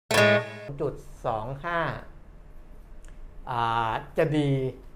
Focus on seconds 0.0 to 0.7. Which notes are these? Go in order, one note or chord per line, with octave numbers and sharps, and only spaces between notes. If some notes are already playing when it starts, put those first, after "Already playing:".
A2 G#3 A3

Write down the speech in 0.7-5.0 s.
0.25อ่าจะดี